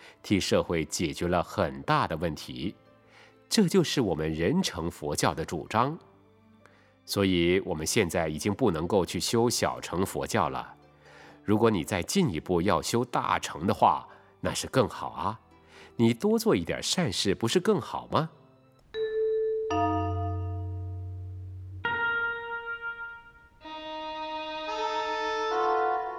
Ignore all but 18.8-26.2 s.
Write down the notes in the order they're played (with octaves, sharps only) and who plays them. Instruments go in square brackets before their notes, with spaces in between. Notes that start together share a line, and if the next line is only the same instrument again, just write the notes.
[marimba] A4
F#2 D#4 F5
[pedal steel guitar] A#4
[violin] D#4
[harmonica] A4
[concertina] F4 F#4 B4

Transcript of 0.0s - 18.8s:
替社会解决了很大的问题。这就是我们人成佛教的主张。所以，我们现在已经不能够去修小乘佛教了。如果你再进一步要修大乘的话，那是更好啊！你多做一点善事，不是更好吗？